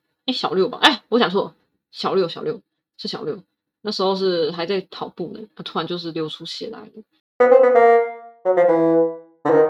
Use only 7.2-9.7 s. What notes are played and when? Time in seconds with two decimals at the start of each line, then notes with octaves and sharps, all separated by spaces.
7.40 B3
7.51 C4
7.63 B3
7.75 A#3
8.45 F#3
8.57 F3
8.69 E3
9.45 D3
9.50 D#3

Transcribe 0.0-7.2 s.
哎，小六吧？哎，我讲错，小六，小六是小六。那时候是还在跑步呢，突然就是流出血来了。